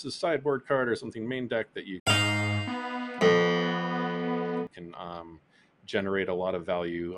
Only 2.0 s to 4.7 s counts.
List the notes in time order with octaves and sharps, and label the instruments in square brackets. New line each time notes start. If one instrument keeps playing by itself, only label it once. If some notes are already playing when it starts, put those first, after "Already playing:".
[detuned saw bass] G#2 [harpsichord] D#4 F5
[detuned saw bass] B3
[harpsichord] F2 [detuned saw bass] B3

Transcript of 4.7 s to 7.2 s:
can um, generate a lot of value